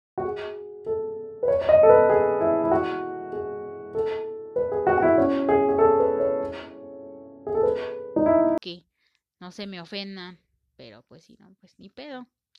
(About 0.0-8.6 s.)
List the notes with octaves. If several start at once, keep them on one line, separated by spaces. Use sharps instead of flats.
F#4
G#4
A4
B4
C#5
C#5
D#5
A4
B4
G#4
E4
E4
F#4
G#4
A4
B4
G#4
F#4
F#4
E4
C#4
G#4
G#4
A4
B4
C#5
G#4
A4
B4
D#4
E4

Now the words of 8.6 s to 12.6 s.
que no se me ofendan, pero pues si no, pues ni pedo.